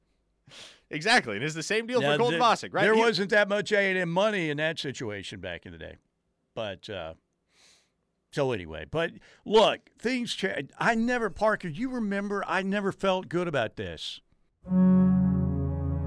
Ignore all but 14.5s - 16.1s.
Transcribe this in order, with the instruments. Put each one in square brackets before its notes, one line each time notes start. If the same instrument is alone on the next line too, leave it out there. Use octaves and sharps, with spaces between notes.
[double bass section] E2 C#3 F#3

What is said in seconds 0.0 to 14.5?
Exactly, and it's the same deal Now, for there- Vasek, right? There You- wasn't that much A and M money in that situation back in the day, but uh, so anyway. But look, things change. I never, Parker. You remember? I never felt good about this.